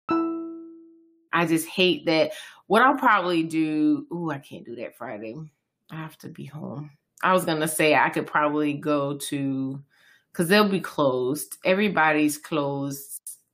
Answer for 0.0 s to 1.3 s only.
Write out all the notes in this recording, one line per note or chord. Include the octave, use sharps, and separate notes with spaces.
E4 E6